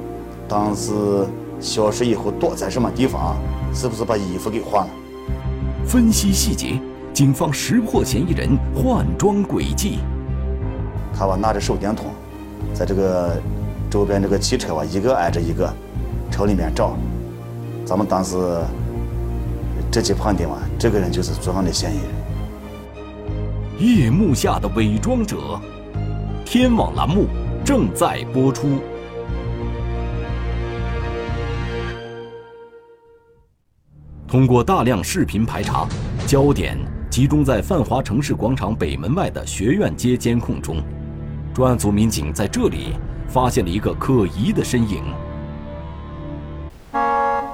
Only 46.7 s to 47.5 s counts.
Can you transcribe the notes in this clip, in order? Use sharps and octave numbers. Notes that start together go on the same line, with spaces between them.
A#3 C#4 C#5